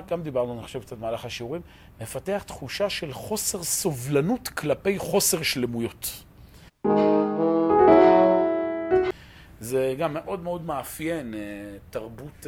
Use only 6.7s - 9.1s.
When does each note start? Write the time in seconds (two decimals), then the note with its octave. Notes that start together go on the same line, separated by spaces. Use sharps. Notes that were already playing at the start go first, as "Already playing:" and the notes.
6.84 D#3 G#3
7.37 E3
7.70 G#4
7.79 F#4
7.88 F#3 E4
8.91 F#4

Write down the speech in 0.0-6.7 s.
גם דיברנו, אני חושב, קצת במהלך השיעורים, מפתח תחושה של חוסר סובלנות כלפי חוסר שלמויות.